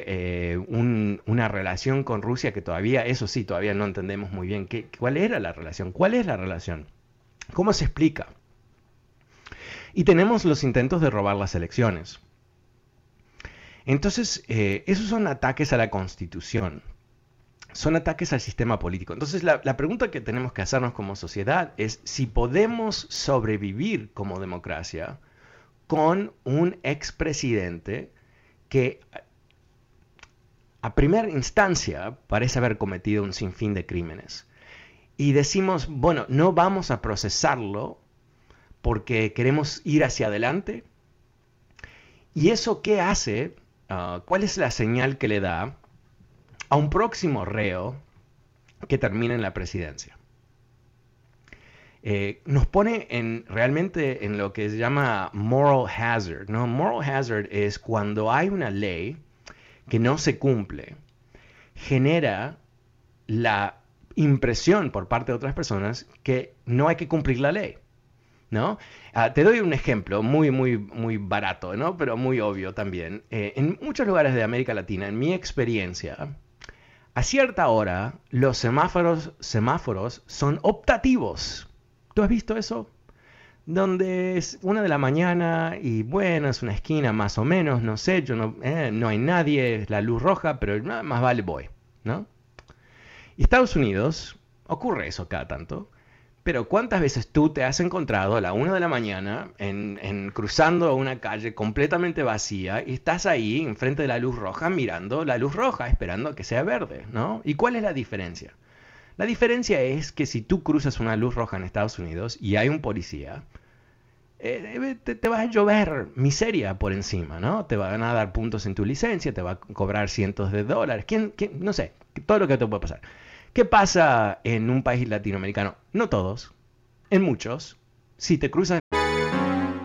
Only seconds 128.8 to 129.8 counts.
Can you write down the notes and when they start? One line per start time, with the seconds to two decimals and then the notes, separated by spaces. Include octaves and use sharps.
128.92 D#2 G#4 B4 A6 C#7
129.32 F#2 C4 C#4